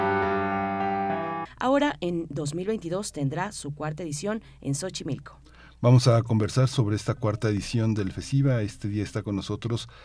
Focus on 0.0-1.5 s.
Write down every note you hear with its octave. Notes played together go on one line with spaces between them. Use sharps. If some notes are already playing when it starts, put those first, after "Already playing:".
Already playing: G2 F#3 G4
G2
G4
G4
E3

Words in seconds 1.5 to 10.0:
Ahora en 2022 tendrá su cuarta edición en Xochimilco. Vamos a conversar sobre esta cuarta edición del FESIVA. Este día está con nosotros